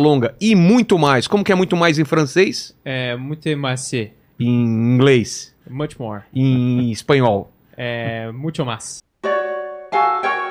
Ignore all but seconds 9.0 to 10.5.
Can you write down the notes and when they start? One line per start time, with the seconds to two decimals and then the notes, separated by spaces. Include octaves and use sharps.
9.23 F#4 C#5 D5
9.92 F#4 A4 F5 G#5
10.23 F#4 A#4 C#5 G5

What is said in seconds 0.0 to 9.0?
longa. E muito mais. Como que é muito mais em francês? É, muito MAC. Em inglês? Much more. Em espanhol? É, muito mais.